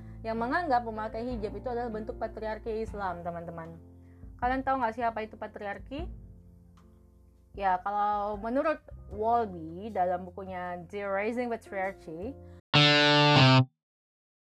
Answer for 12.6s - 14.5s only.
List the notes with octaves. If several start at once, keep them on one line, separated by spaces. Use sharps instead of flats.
D3
C3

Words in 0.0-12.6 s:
yang menganggap memakai hijab itu adalah bentuk patriarki Islam, teman-teman. Kalian tahu nggak siapa itu patriarki? Ya, kalau menurut Wolby dalam bukunya The Rising Patriarchy,